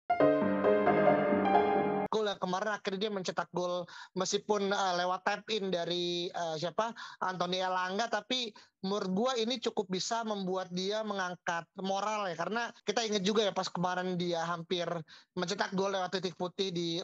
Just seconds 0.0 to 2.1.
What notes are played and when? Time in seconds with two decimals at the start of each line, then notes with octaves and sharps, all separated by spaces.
0.10 F5
0.20 D3 C5 D#5
0.42 G2
0.64 G#3 C5 D#5
0.86 G#1 F5
0.97 D#5
1.06 D3 D5 F5
1.32 G2
1.45 G5
1.54 G#3 F5 G#5
1.76 G#1